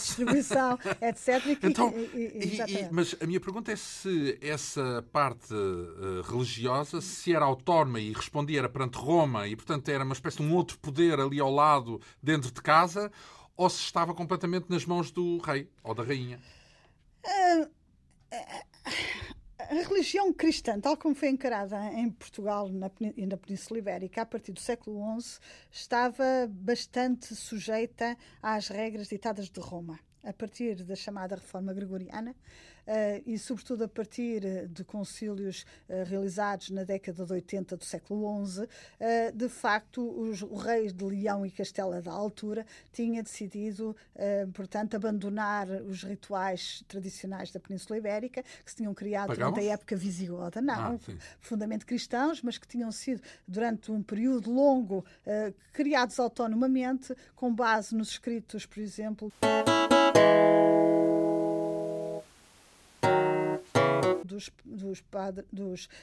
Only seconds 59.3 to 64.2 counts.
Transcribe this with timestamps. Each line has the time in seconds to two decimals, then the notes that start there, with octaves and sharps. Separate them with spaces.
59.43 A3 C#4
59.66 C#4 E4
59.91 C#4 E4
60.15 E3 G#3
63.03 D#3 F#3
63.75 C#3 E3
64.03 F#3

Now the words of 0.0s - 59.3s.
distribuição, etc. E, então, e, e, mas a minha pergunta pergunta é se essa parte uh, religiosa se era autónoma e respondia era perante Roma e, portanto, era uma espécie de um outro poder ali ao lado, dentro de casa, ou se estava completamente nas mãos do rei ou da rainha? Uh, a religião cristã, tal como foi encarada em Portugal e na Península Ibérica a partir do século XI, estava bastante sujeita às regras ditadas de Roma a partir da chamada reforma gregoriana uh, e, sobretudo, a partir eh, de concílios uh, realizados na década de 80 do século XI, de facto, os, o rei de Leão e Castela da altura tinha decidido, portanto, abandonar os rituais tradicionais da Península Ibérica, que se tinham criado Pagamos? durante a época visigoda. Não, ah, cristãos, mas que tinham sido, durante um período longo, criados autonomamente, com base nos escritos, por exemplo,